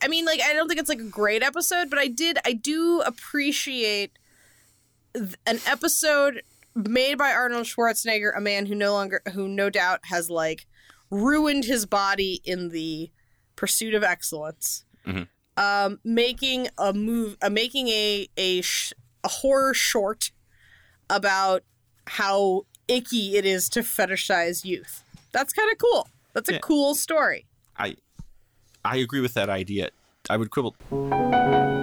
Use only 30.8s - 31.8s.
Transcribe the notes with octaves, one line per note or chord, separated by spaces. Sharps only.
C#3
G5
B3
F#5
C#3
F#5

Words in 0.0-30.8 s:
I mean, like I don't think it's like a great episode, but I did I do appreciate an episode made by Arnold Schwarzenegger, a man who no longer who no doubt has like ruined his body in the pursuit of excellence. Um, making a move, uh, making a a, sh- a horror short about how icky it is to fetishize youth. That's kind of cool. That's a Yeah. cool story. I I agree with that idea. I would quibble.